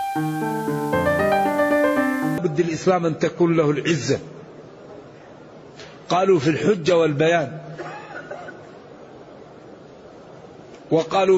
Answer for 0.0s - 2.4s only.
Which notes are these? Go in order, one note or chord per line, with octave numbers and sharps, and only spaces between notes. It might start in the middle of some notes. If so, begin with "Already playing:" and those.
Already playing: G5
D#3
A3
D3
F2 C5
D5
G3 D#5
G5
D4
D5
D4 D5
C5
C4 D5
D#3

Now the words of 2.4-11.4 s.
بد الإسلام أن تكون له العزة. قالوا في الحجة والبيان. وقالوا